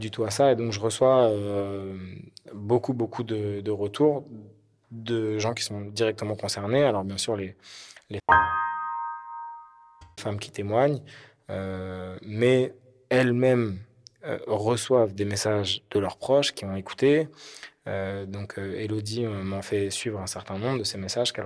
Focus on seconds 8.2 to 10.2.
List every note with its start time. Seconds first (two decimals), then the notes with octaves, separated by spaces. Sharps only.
8.29 A#5 C6 D#6 G6 G#6